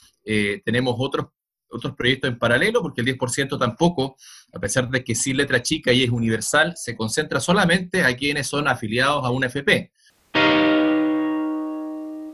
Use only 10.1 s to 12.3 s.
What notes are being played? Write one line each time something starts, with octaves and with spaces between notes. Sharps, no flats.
D#4 G4 B4 C#5 D#5 F5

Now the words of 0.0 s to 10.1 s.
Eh, tenemos otros, otros proyectos en paralelo porque el 10% tampoco, a pesar de que sí letra chica y es universal, se concentra solamente a quienes son afiliados a una FP.